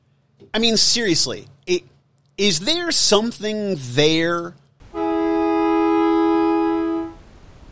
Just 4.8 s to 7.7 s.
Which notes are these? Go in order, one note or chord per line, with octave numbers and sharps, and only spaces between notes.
E4 G#4